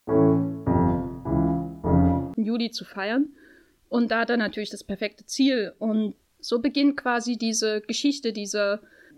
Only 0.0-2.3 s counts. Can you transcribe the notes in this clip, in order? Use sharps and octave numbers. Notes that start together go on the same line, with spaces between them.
A2 E3 A3 C#4
G1 F2 C3
C#2 C#3 E3
F1 F2 C#3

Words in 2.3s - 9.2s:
Juli zu feiern. Und da hat er natürlich das perfekte Ziel. Und so beginnt quasi diese Geschichte, diese,